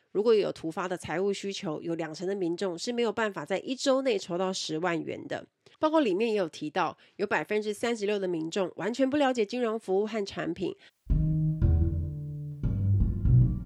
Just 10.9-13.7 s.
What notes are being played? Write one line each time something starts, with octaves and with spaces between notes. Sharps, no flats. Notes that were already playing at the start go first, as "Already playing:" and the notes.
D#3
E2
D3
G2
F4
B1
A#3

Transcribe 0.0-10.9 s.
如果有突发的财务需求，有两成的民众是没有办法在一周内筹到十万元的。报告里面也有提到，有百分之三十六的民众完全不了解金融服务和产品，